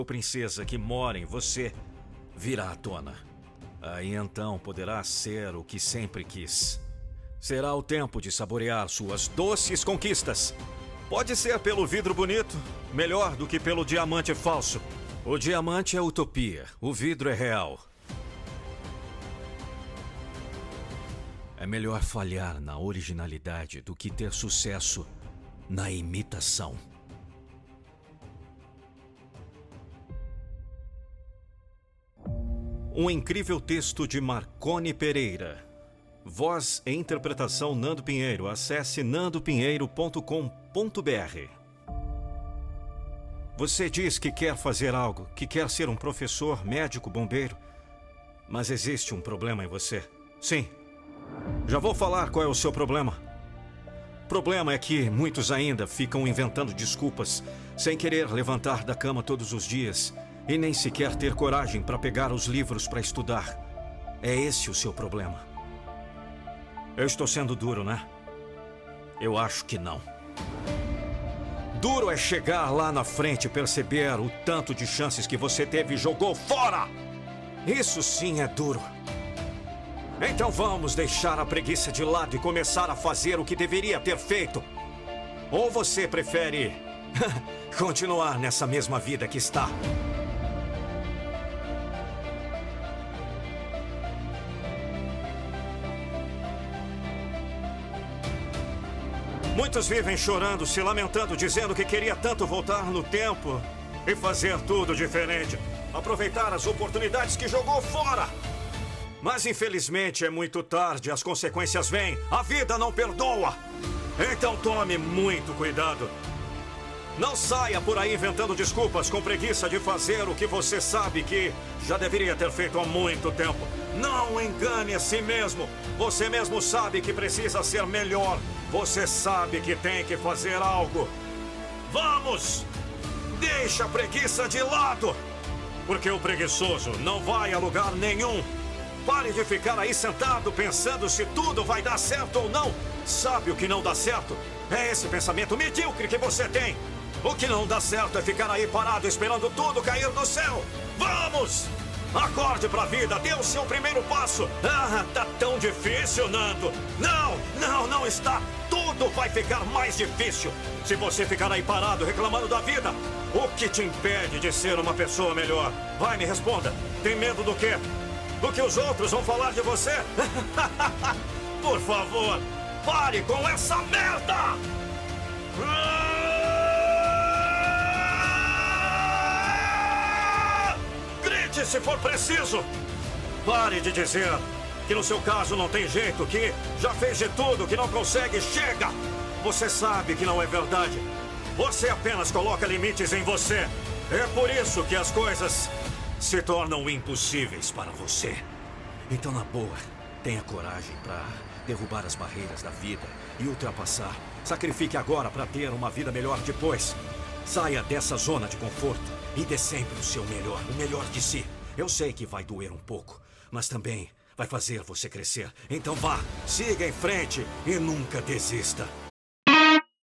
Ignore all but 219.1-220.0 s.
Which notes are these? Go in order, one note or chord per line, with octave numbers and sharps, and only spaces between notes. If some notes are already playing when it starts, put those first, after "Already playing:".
C#4
D#4